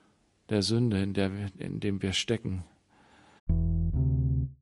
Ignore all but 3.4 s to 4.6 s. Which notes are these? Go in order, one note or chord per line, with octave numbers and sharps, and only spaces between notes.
E1 E2
D2 C3